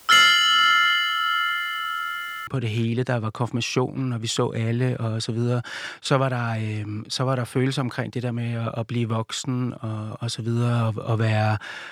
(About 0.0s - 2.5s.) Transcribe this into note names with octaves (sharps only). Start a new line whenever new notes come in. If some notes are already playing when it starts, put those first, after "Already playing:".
E6 F6 A6 C7 F#7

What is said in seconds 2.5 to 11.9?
på det hele, der var konfirmationen, og vi så alle og så videre. Så var der, øh, så var der følelser omkring det der med at, at blive voksen og, og så videre, og, og være,